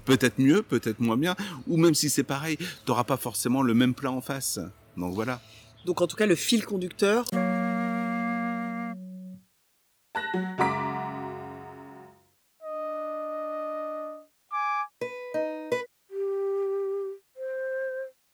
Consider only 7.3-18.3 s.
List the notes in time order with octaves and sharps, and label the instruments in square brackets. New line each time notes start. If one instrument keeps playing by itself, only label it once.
[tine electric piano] F#3 C#5 [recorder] A#3
[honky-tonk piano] A5 F#6 A#6
F#3
C#2 F#2 F#4 A#5 D6 B6
[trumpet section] D4 D#5
G#5 D6
[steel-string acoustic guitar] B4
D#4
B4
[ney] G4
C5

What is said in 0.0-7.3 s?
Peut-être mieux, peut-être moins bien. Ou même si c'est pareil, tu n'auras pas forcément le même plat en face. Donc voilà. Donc en tout cas, le fil conducteur...